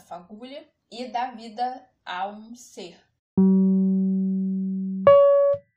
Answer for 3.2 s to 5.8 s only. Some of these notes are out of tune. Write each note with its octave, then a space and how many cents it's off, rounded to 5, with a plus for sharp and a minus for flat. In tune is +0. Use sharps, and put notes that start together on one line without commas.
G3 -45
C#5 +30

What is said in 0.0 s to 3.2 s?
fagulha e dá vida a um ser.